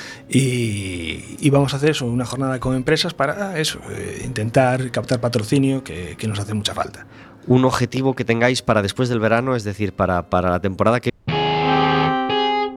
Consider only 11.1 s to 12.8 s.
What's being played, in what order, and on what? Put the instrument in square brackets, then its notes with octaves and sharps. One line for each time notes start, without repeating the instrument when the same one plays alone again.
[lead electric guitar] D#2 G#4
[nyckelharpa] C4 G4
[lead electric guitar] G#4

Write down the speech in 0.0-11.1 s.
Y, y vamos a hacer eso, una jornada con empresas para eso, eh, intentar captar patrocinio que, que nos hace mucha falta. Un objetivo que tengáis para después del verano, es decir, para, para la temporada que